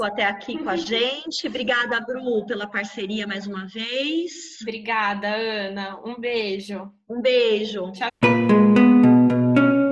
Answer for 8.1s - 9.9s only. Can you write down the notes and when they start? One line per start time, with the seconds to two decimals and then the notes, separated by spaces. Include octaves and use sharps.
8.23 A#2 B4
8.49 G#3
8.76 B3
9.03 B2
9.30 B2
9.56 C#4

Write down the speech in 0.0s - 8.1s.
até aqui com a gente. Obrigada, Bru, pela parceria mais uma vez. Obrigada, Ana. Um beijo. Um beijo. tchau.